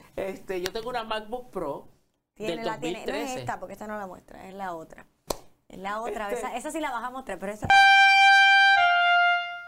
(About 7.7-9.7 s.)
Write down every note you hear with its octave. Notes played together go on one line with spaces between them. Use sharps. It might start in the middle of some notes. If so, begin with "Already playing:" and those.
Already playing: G5
F5